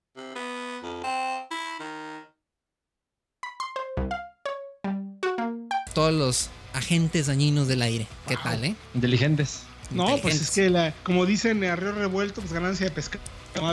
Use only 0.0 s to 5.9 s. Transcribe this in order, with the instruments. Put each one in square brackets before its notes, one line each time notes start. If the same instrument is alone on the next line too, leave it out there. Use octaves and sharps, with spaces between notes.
[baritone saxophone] C3
B3
F2
C4
E4
D#3
[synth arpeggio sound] B5
C6
C5
C2
F5
C#5
G3
F#4
A#3
G5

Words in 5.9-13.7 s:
todos los agentes dañinos del aire. ¿Qué tal, eh? Inteligentes. No, pues es que la, como dicen, arroyo revuelto, pues ganancia de pescado. Vamos a